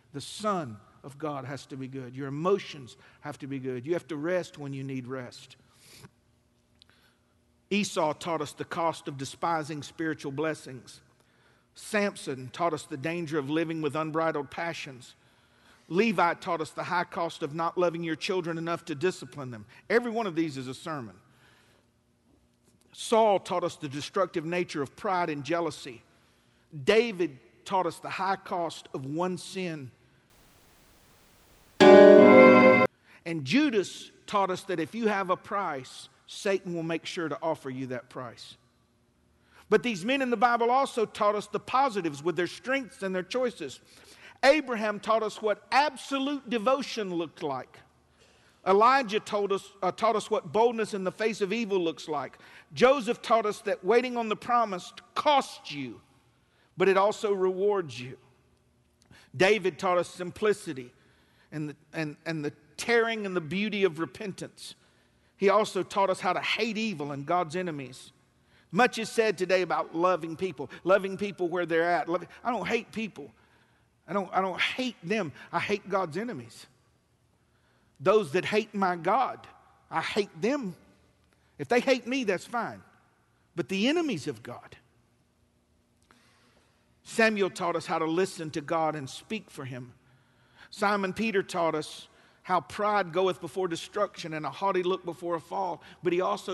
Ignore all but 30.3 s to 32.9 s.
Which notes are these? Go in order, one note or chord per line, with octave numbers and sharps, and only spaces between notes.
G3 G#3 D4 F#4
B2 C5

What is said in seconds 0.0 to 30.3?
The son of God has to be good. Your emotions have to be good. You have to rest when you need rest. Esau taught us the cost of despising spiritual blessings. Samson taught us the danger of living with unbridled passions. Eli taught us the high cost of not loving your children enough to discipline them. Every one of these is a sermon. Saul taught us the destructive nature of pride and jealousy. David taught us the high cost of one sin.